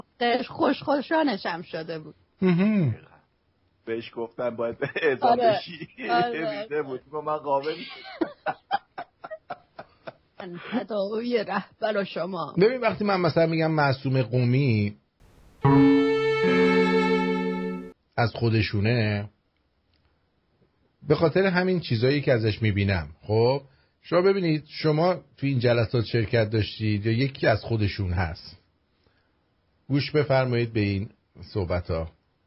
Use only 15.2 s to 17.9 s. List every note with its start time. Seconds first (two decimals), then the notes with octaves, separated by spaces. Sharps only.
15.65 C#3 A4
16.43 F#3 C4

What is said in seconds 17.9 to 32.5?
از خودشونه به خاطر همین چیزایی که ازش می‌بینم خب شما ببینید شما تو این جلسات شرکت داشتید یا یکی از خودشون هست. گوش بفرمایید به این صحبت ها